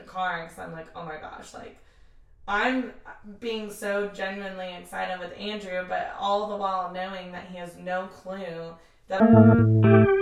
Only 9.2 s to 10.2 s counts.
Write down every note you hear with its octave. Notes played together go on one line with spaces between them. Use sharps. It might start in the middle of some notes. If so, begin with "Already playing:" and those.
Already playing: A3 A#3
A2
A2
A3 G4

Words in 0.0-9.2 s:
car because I'm like, oh my gosh, like I'm being so genuinely excited with Andrew, but all the while knowing that he has no clue that